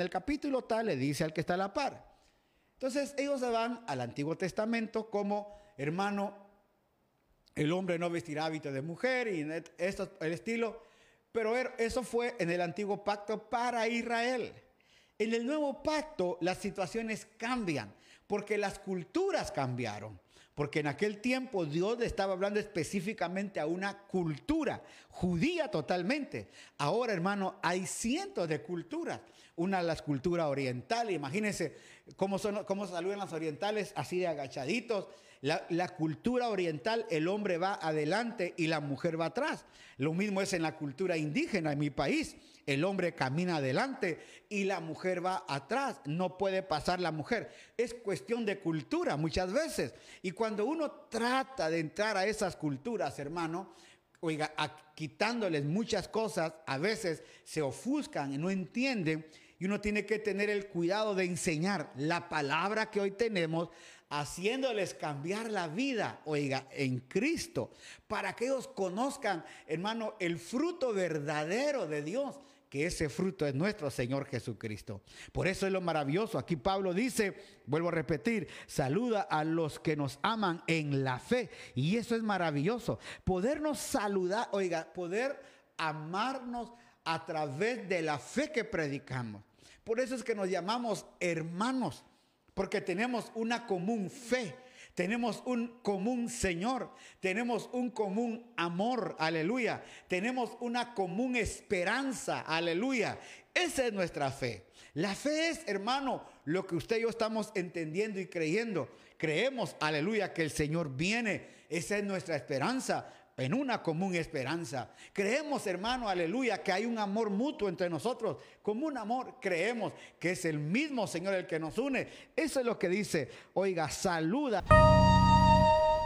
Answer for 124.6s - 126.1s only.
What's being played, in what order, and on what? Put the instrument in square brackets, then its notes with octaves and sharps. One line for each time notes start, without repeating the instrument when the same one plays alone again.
[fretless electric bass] F#1 B1 F#2 [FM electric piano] D#5 [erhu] A#5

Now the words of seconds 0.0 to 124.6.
el capítulo tal, le dice al que está a la par. Entonces ellos se van al Antiguo Testamento como, hermano, el hombre no vestirá hábito de mujer y esto, el estilo, pero er, eso fue en el Antiguo Pacto para Israel. En el Nuevo Pacto las situaciones cambian porque las culturas cambiaron. Porque en aquel tiempo Dios le estaba hablando específicamente a una cultura judía totalmente. Ahora, hermano, hay cientos de culturas. Una de las culturas orientales, imagínense cómo, son, cómo saludan las orientales, así de agachaditos. La, cultura oriental, el hombre va adelante y la mujer va atrás. Lo mismo es en la cultura indígena en mi país. El hombre camina adelante y la mujer va atrás. No puede pasar la mujer. Es cuestión de cultura muchas veces. Y cuando uno trata de entrar a esas culturas, hermano, oiga, quitándoles muchas cosas, a veces se ofuscan no entienden. Y uno tiene que tener el cuidado de enseñar la palabra que hoy tenemos, haciéndoles cambiar la vida, oiga, en Cristo, para que ellos conozcan, hermano, el fruto verdadero de Dios que ese fruto es nuestro Señor Jesucristo. Por eso es lo maravilloso. Aquí Pablo dice, vuelvo a repetir, saluda a los que nos aman en la fe. Y eso es maravilloso. Podernos saludar, oiga, poder amarnos a través de la fe que predicamos. Por eso es que nos llamamos hermanos, porque tenemos una común fe Tenemos un común Señor, tenemos un común amor, aleluya. Tenemos una común esperanza, aleluya. Esa es nuestra fe. La fe es, hermano, lo que usted y yo estamos entendiendo y creyendo. Creemos, aleluya, que el Señor viene. Esa es nuestra esperanza en una común esperanza. Creemos, hermano, aleluya, que hay un amor mutuo entre nosotros. Como un amor, creemos que es el mismo Señor el que nos une. Eso es lo que dice, oiga, saluda